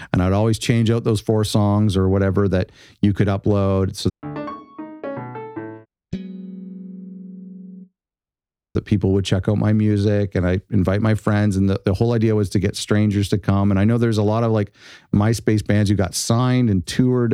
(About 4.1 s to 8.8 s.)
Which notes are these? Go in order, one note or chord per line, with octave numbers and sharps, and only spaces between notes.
D2
D4
C#6
D#4
C#4
B2
A4
A2
F#3 G#3 B3